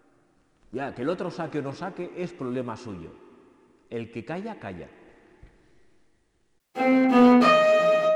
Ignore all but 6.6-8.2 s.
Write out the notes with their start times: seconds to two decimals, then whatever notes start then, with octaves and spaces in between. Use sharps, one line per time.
6.76 C4
7.10 B3
7.42 D#5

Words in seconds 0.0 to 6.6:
Ya, que el otro saque o no saque es problema suyo. El que calla, calla.